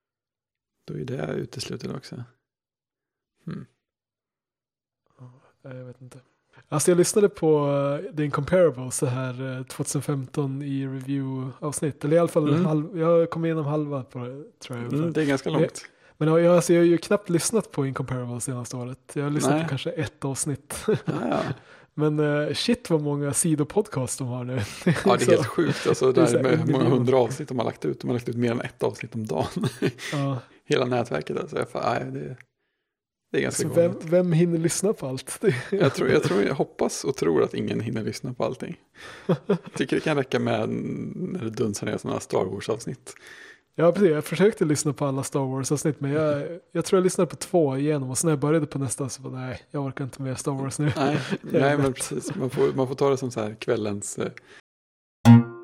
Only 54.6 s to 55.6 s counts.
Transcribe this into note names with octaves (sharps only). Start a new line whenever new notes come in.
A#2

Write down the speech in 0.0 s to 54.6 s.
då är det uteslutet också. Hmm. Ja, jag vet inte. Alltså jag lyssnade på uh, The Incomparable så här eh, 2015 i review-avsnitt. Eller i alla fall Mm. halv, jag kom igenom halva på det tror jag. Mm, det är ganska långt. Men ja, jag, alltså, jag har ju knappt lyssnat på Incomparable senaste året. Jag har lyssnat Nej. på kanske ett avsnitt. Ja, ja. Men eh, shit vad många sidopodcast de har nu. ja, det är helt sjukt. Alltså, Det är med hur många hundra avsnitt de har lagt ut. De har lagt ut mer än ett avsnitt om dagen. ja. Hela nätverket. Alltså. Jag, fa- nej, det, det är ganska Så vem, vem hinner lyssna på allt? Jag, tror, jag, tror, jag hoppas och tror att ingen hinner lyssna på allting. Jag tycker det kan räcka med när det dunsar ner sådana Star Wars-avsnitt. Ja, precis. Jag försökte lyssna på alla Star Wars-avsnitt, men jag, jag tror jag lyssnade på två igenom. Och sen när jag började på nästa så bara, nej, jag orkar inte med Star Wars nu. Nej, nej men precis. Man får, man får ta det som så här kvällens eh,